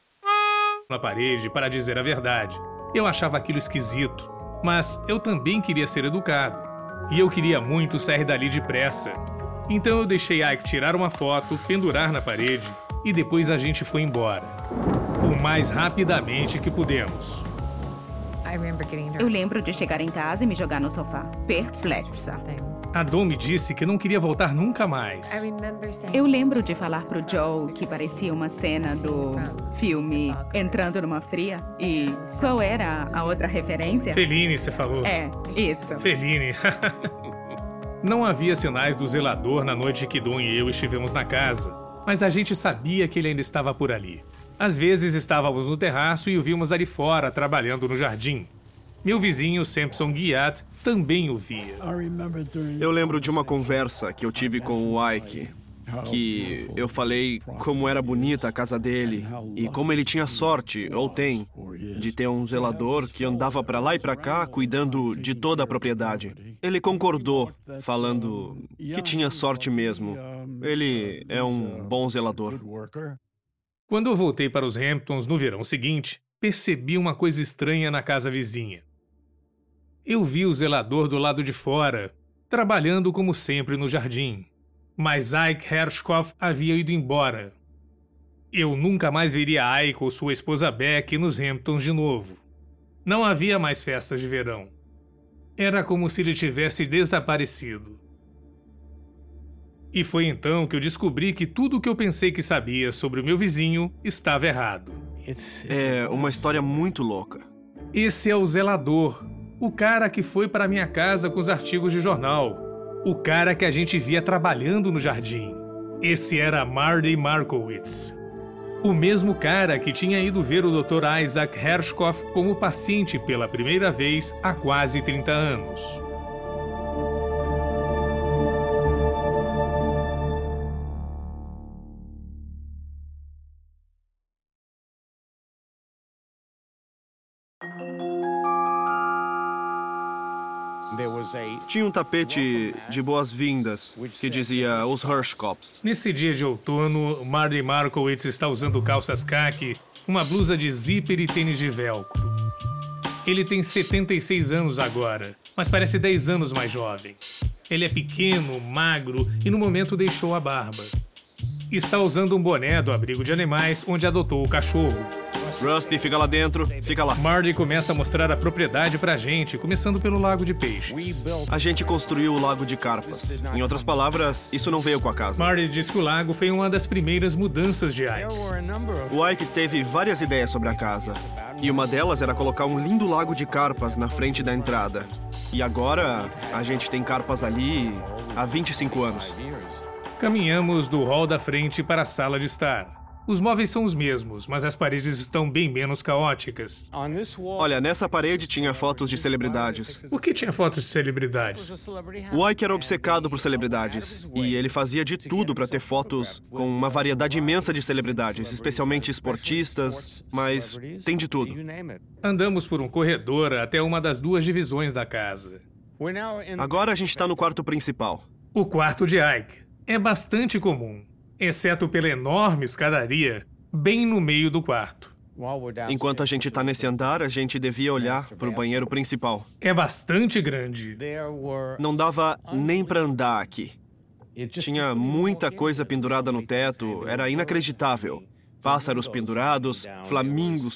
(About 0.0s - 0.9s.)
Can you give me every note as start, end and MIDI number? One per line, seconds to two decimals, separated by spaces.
0.26 0.76 68